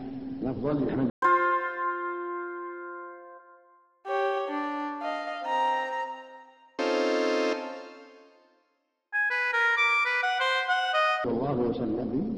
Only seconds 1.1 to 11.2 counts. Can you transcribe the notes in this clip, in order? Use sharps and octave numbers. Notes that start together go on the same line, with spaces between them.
F4 C5
G4 C#5
D4
D#5 F5
C4 A#5
C4 C#4 D#4 F4 A4 C5
G#5
B4
A#4
D6
B4
F#5
C5
F#5
D#5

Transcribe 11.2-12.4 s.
الله ويصلي به